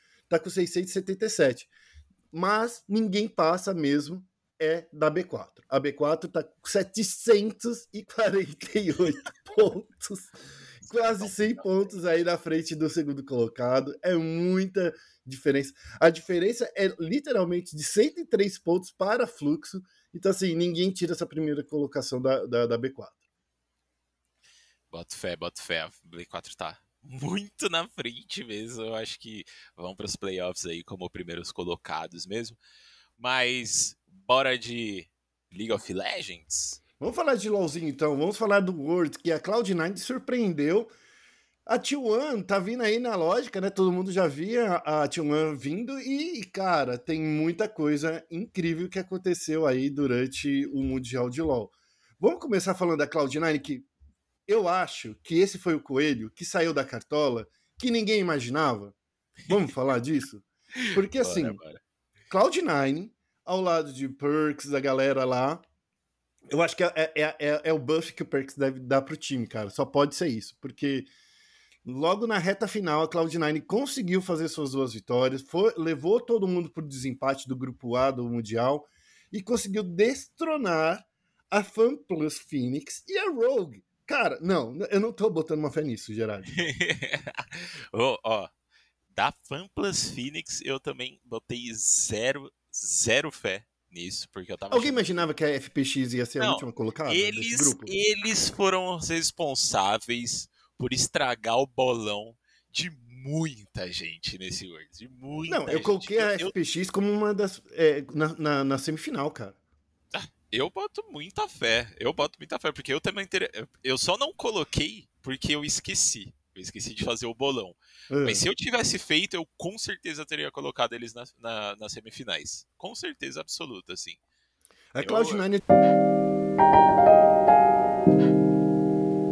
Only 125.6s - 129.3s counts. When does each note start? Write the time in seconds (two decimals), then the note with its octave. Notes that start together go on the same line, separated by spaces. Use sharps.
125.69 D#3 G3 C4 D5 F5
126.58 G5 A#5
126.73 G5 A#5
126.89 G5
126.98 F5
127.06 D#5 G5
127.48 F5 G#5
128.06 C3 D#3 G3 C4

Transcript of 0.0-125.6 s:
está com 677. Mas ninguém passa mesmo é da B4. A B4 está com 748 pontos, quase 100 pontos aí na frente do segundo colocado. É muita diferença. A diferença é literalmente de 103 pontos para fluxo. Então, assim, ninguém tira essa primeira colocação da, da, da B4. Bota fé, bota fé. A B4 tá muito na frente mesmo. Eu acho que vão para os playoffs aí como primeiros colocados mesmo. Mas bora de League of Legends. Vamos falar de LoLzinho então. Vamos falar do World, que a Cloud9 surpreendeu. A T1 tá vindo aí na lógica, né? Todo mundo já via a T1 vindo e, cara, tem muita coisa incrível que aconteceu aí durante o Mundial de LoL. Vamos começar falando da Cloud9, que eu acho que esse foi o coelho que saiu da cartola que ninguém imaginava. Vamos falar disso? Porque assim, Cloud9, ao lado de Perks, da galera lá, eu acho que é, é, é, é, o buff que o Perks deve dar pro time, cara. Só pode ser isso. Porque logo na reta final, a Cloud9 conseguiu fazer suas duas vitórias, foi, levou todo mundo pro desempate do grupo A do Mundial e conseguiu destronar a FanPlus Phoenix e a Rogue. Cara, não, eu não tô botando uma fé nisso, Gerard. ó, oh, oh, da FanPlus Phoenix eu também botei zero, zero fé nisso, porque eu tava. Alguém achando... imaginava que a FPX ia ser não, a última colocada eles? Eles foram os responsáveis por estragar o bolão de muita gente nesse Worlds. De muita Não, eu coloquei a eu... FPX como uma das. É, na, na, na semifinal, cara. Eu boto muita fé. Eu boto muita fé, porque eu também ter... Eu só não coloquei porque eu esqueci. Eu esqueci de fazer o bolão. Uhum. Mas se eu tivesse feito, eu com certeza teria colocado eles na, na, nas semifinais. Com certeza absoluta, assim. A Cloud9 eu...